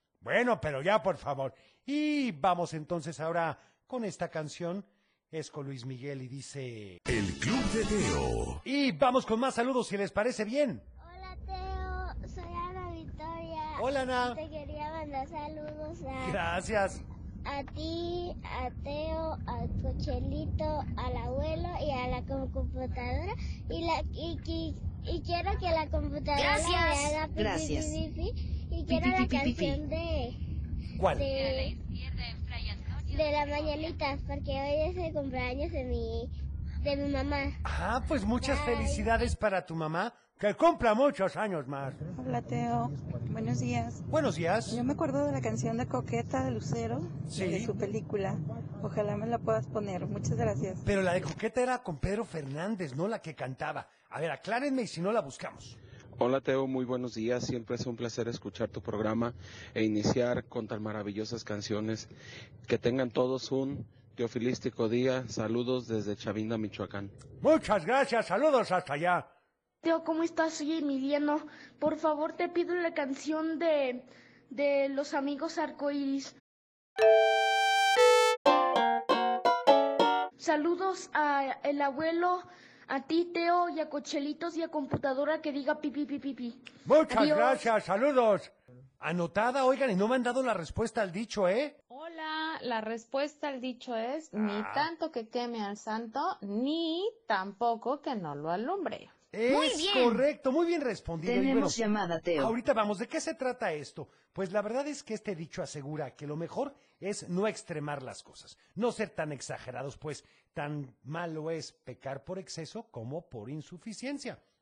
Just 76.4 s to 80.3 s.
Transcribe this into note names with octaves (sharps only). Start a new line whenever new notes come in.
A4 E5 G5
A4 B4
C4 D4 F4 C5 D5
A#3 G5
A#3 F#4 C5
B4 F5
C#4 A4 D5 E5
D4 F#4 A#4